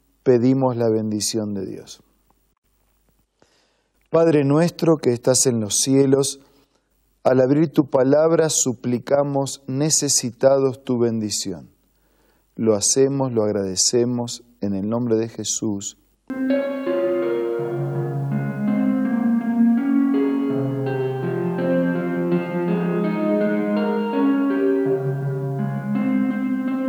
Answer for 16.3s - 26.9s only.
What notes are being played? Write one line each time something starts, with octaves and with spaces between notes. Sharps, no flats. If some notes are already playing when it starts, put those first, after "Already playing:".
Already playing: C4
C#5
F4
A#4
C#3
C#3
G#3
C4
A#3
A#3
C#4
G#4
C3
G4
F3
C4
F3
F3
G#3
D#4
G#3
A#4
C#4
G4
C#3
C#3
G#3
C4
C4
C4